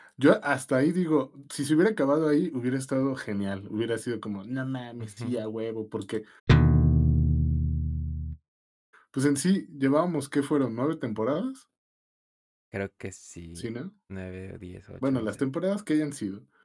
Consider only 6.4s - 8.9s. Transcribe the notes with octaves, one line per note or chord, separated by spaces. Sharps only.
D#2 B2 D3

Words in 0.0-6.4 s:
yo hasta ahí digo, si se hubiera acabado ahí, hubiera estado genial. Hubiera sido como, no mames, sí, a huevo, porque,